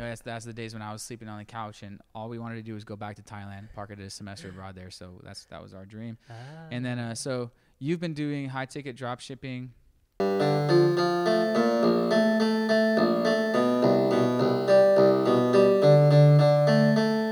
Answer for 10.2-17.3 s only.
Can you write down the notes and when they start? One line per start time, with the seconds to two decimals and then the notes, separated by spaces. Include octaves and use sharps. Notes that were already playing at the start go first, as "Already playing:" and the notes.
Already playing: G2
10.40 D3
10.69 F3
10.97 F3
11.26 A3
11.55 A#2
11.83 A#1
12.11 A3
12.40 A3
12.69 A3
12.97 A#1
13.25 A3
13.54 B2
13.83 C2
14.11 B2
14.39 C2
14.68 G3
14.97 C2
15.26 B2
15.53 G3
15.82 D3
16.11 D3
16.39 D3
16.67 A3
16.96 A3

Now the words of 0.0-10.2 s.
that's, that's the days when I was sleeping on the couch, and all we wanted to do was go back to Thailand. Parker did a semester abroad there, so that's that was our dream. Ah. And then, uh, so you've been doing high ticket drop shipping